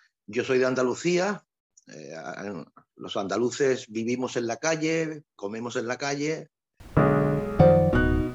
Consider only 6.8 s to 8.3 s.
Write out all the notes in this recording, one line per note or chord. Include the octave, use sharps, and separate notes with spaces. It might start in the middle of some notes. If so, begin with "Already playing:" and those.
B1 D3 G#3
F#2 D#3 F3 C5 D5 F#5
D1 B2 D#4 F#6